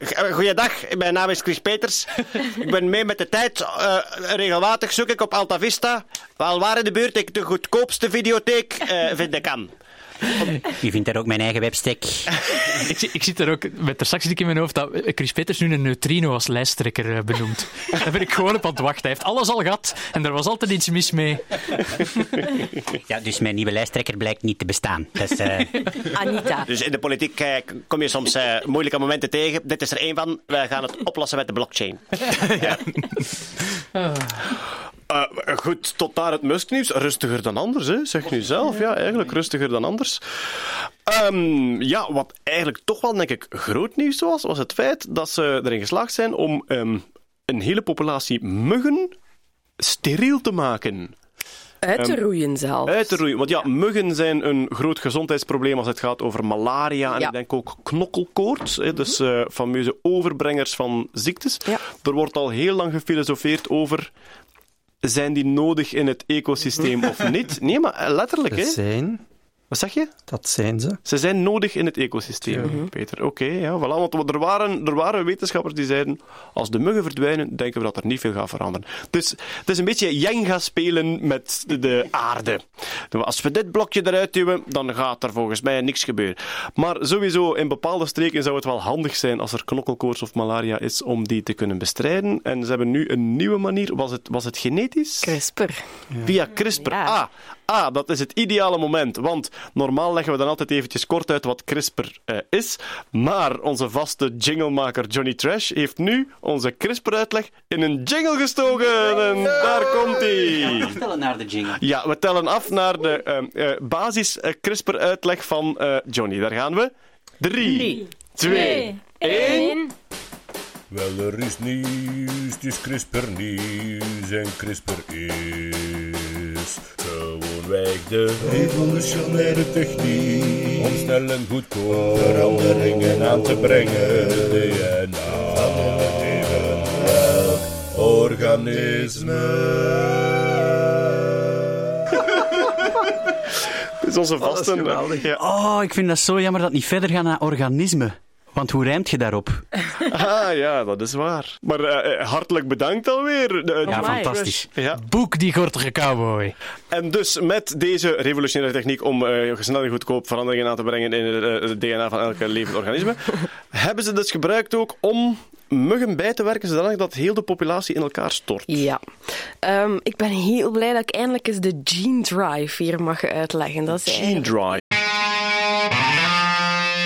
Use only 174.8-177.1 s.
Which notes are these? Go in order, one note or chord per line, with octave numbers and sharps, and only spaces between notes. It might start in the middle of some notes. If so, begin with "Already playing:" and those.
G#3
B2
C3
D3
E3
F3